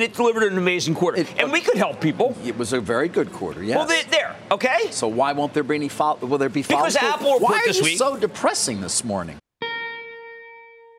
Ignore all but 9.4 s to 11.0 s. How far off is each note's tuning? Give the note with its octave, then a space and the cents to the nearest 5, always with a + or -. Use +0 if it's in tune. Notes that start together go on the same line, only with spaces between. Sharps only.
A#4 -15